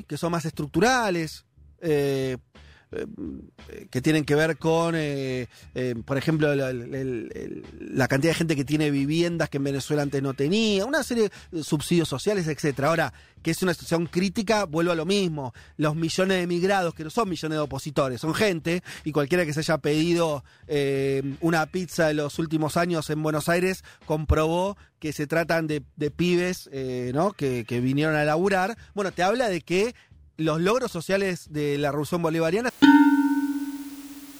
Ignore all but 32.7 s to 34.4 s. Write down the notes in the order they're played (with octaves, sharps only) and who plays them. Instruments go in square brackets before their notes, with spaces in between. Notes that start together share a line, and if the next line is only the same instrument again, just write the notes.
[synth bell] C#4 D4